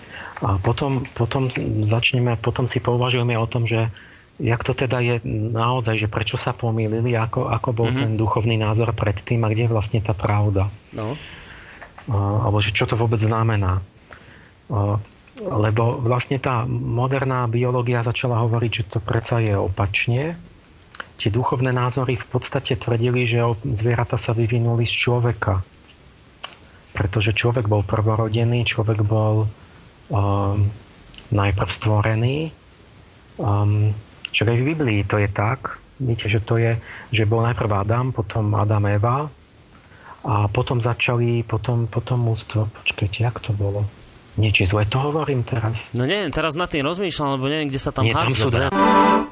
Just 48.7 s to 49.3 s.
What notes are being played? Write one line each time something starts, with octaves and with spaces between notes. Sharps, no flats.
G3 A3 D4 B4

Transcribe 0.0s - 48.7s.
A potom, potom začneme, potom si pouvažujeme o tom, že jak to teda je naozaj, že prečo sa pomýlili, ako, ako bol mm-hmm. ten duchovný názor predtým a kde je vlastne tá pravda. No. A, alebo že čo to vôbec znamená. A, lebo vlastne tá moderná biológia začala hovoriť, že to predsa je opačne. Tie duchovné názory v podstate tvrdili, že zvieratá sa vyvinuli z človeka. Pretože človek bol prvorodený, človek bol um, najprv stvorený. Um, čo aj v Biblii to je tak. Viete, že to je, že bol najprv Adam, potom Adam Eva a potom začali, potom, potom mústvo. Počkajte, jak to bolo? niečo zle to hovorím teraz? No neviem, teraz na tým rozmýšľam, lebo neviem, kde sa tam Nie, tam sú dve